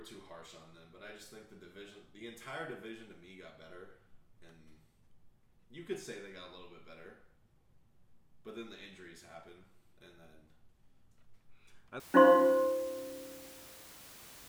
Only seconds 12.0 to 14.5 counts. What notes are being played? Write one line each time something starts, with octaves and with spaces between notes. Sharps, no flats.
C#4 D#4 F4 C5 F5 C6